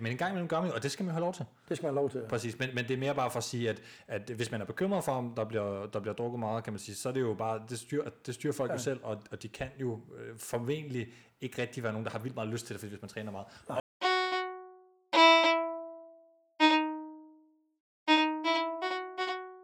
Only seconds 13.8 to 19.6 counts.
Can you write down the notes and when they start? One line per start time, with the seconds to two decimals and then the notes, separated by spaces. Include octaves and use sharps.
14.01 F#4
15.13 E4
16.60 D#4
18.08 D#4
18.45 E4
18.81 F#4
19.18 F#4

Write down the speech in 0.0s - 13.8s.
Men en gang imellem gør man jo, og det skal man have lov til. Det skal man have lov til. Ja. Præcis, men, men det er mere bare for at sige, at, at hvis man er bekymret for, om der bliver, der bliver drukket meget, kan man sige, så er det jo bare, det styrer, det styrer folk ja. jo selv, og, og de kan jo øh, formentlig ikke rigtig være nogen, der har vildt meget lyst til det, fordi hvis man træner meget. Nej.